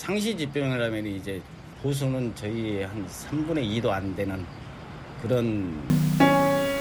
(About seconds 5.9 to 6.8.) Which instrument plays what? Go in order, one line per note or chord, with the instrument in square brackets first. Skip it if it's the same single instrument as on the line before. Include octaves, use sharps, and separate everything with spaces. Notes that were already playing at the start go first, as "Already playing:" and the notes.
Already playing: [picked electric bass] D#3 F#3 B3
[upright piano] C#4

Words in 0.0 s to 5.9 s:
상시 집병이라면 이제 보수는 저희 한 3분의 2도 안 되는 그런